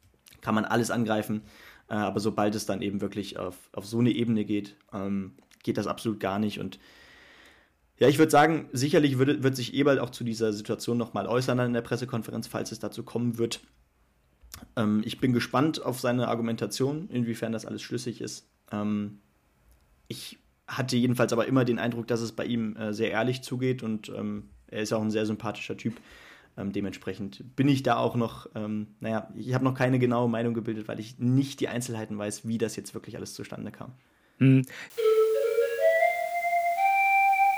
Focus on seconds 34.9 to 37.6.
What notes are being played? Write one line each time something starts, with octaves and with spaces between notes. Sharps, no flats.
A#4
A4
C#5
A#4
C#5
E5
F5
G5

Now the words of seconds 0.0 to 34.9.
kann man alles angreifen. Äh, aber sobald es dann eben wirklich auf, auf so eine Ebene geht, ähm, geht das absolut gar nicht. Und ja, ich würde sagen, sicherlich würde, wird sich Ebald auch zu dieser Situation nochmal äußern in der Pressekonferenz, falls es dazu kommen wird. Ähm, ich bin gespannt auf seine Argumentation, inwiefern das alles schlüssig ist. Ähm, ich hatte jedenfalls aber immer den Eindruck, dass es bei ihm äh, sehr ehrlich zugeht und ähm, er ist auch ein sehr sympathischer Typ. Ähm, dementsprechend bin ich da auch noch, ähm, naja, ich habe noch keine genaue Meinung gebildet, weil ich nicht die Einzelheiten weiß, wie das jetzt wirklich alles zustande kam.